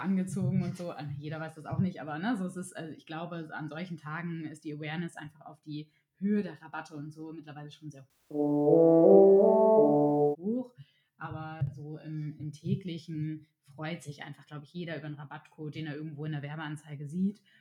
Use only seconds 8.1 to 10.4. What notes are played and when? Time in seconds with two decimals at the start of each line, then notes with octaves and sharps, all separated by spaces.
8.33 D3
8.70 E3
9.06 G3
9.42 A3
9.79 D3